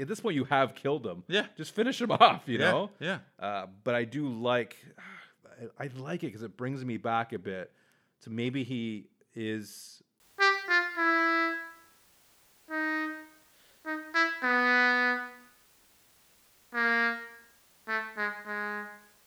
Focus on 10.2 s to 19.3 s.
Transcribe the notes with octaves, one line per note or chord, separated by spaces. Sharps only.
G4
F4
E4
D#4
D#4
E4
B3
A#3
A3
G#3
G#3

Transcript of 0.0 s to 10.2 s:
At this point, you have killed him. Yeah. just finish him off. You Yeah, know. yeah. Uh, but I do like, I, I like it because it brings me back a bit to maybe he is